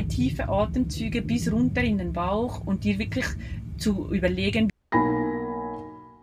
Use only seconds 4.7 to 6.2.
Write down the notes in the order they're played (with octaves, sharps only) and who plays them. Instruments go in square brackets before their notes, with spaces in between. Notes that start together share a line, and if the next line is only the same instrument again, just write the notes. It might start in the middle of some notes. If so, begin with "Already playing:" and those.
[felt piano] B1 A#3 G#5 B5 A#6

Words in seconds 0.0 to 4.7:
tiefe Atemzüge bis runter in den Bauch und dir wirklich zu überlegen,